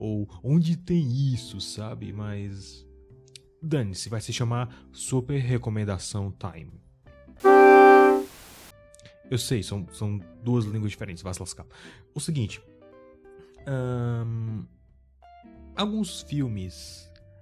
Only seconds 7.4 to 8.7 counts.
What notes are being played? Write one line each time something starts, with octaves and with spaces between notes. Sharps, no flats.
C4 D4 G4